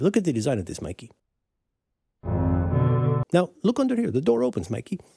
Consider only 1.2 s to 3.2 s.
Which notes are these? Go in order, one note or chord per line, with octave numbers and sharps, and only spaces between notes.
G#1 F2
B2 D3